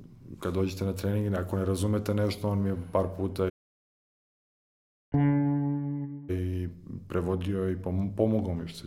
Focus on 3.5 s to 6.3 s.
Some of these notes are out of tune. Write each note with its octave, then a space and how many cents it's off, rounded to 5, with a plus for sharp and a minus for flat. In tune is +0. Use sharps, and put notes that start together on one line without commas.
D3 -45